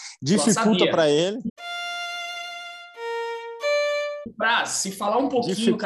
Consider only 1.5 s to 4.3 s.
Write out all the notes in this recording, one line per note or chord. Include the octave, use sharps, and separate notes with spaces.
F5
A#4
D5